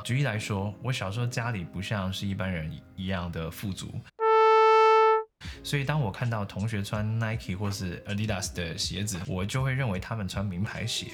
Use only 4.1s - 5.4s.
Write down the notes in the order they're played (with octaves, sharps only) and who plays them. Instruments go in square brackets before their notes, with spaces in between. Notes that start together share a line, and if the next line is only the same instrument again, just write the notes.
[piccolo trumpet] A4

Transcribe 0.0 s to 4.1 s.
举例来说，我小时候家里不像是一般人一样的富足，